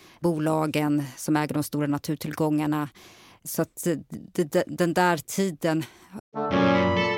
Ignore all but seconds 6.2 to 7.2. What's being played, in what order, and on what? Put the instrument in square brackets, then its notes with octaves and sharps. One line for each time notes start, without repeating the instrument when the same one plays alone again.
[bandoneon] D3 A3 [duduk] A4
[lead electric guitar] F#2 [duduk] A#2 [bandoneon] C#4
[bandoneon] B5
[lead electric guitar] A4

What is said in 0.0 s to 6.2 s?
bolagen som äger de stora naturtillgångarna. Så att eh, den där tiden